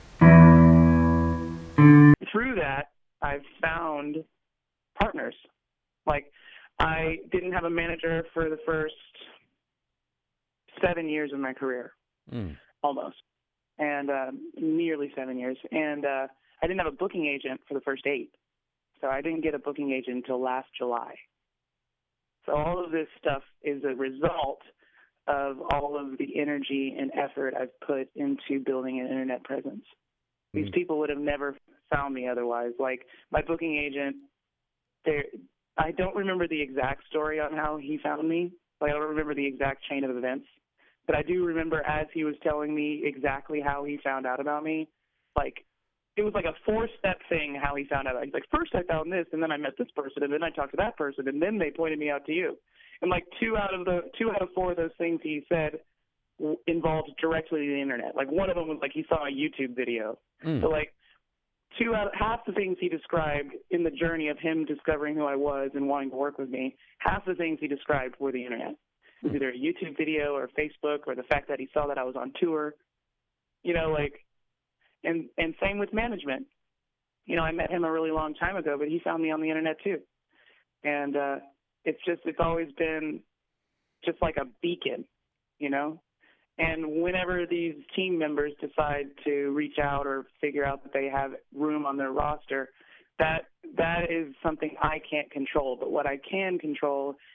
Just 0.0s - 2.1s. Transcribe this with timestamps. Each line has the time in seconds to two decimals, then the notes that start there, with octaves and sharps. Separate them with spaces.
0.21 E2 E3
1.78 D3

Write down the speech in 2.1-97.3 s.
through that, I've found partners. Like, I didn't have a manager for the first seven years of my career, Mm. almost, and um, nearly seven years. And uh, I didn't have a booking agent for the first eight. So I didn't get a booking agent until last July. So all of this stuff is a result of all of the energy and effort I've put into building an internet presence. These Mm. people would have never found me otherwise. Like my booking agent, there, I don't remember the exact story on how he found me. Like I don't remember the exact chain of events, but I do remember as he was telling me exactly how he found out about me. Like it was like a four step thing how he found out. He's like, first I found this, and then I met this person, and then I talked to that person, and then they pointed me out to you. And like two out of the two out of four of those things he said involved directly the internet. Like one of them was like he saw a YouTube video. Mm. So like two out half the things he described in the journey of him discovering who I was and wanting to work with me, half the things he described were the internet. Was either a YouTube video or Facebook or the fact that he saw that I was on tour. You know, like and and same with management. You know, I met him a really long time ago, but he found me on the internet too. And uh it's just it's always been just like a beacon, you know? And whenever these team members decide to reach out or figure out that they have room on their roster, that that is something I can't control. But what I can control